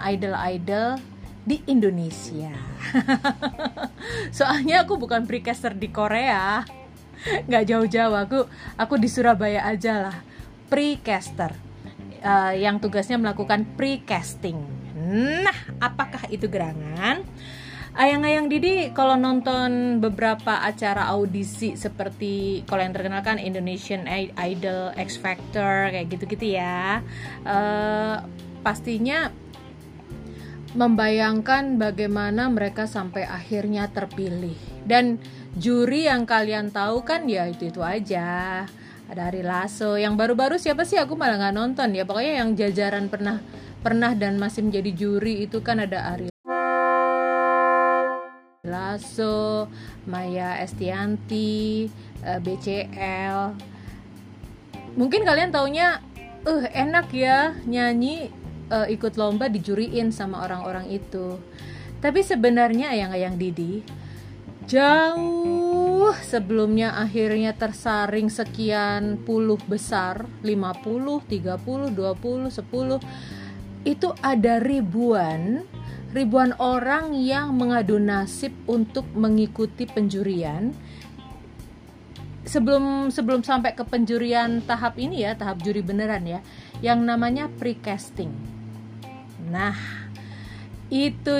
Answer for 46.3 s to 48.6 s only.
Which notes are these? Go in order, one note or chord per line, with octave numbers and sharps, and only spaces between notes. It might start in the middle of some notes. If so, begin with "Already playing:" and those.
C4 F4